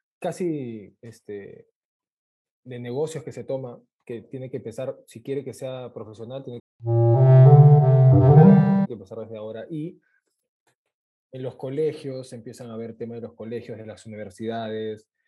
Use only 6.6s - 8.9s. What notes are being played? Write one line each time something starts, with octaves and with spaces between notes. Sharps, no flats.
A#2
C3
D3
C3
G2
C3
D3
D#3
G3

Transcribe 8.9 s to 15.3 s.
que empezar desde ahora. Y en los colegios, empiezan a ver temas de los colegios, de las universidades,